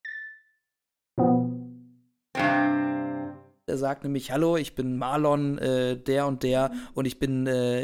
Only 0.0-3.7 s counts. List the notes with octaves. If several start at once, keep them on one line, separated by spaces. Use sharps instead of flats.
A6
B2 F3 B3
G2 C3 C4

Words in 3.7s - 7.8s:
Er sagt nämlich, hallo, ich bin Marlon, äh, der und der und ich bin, äh,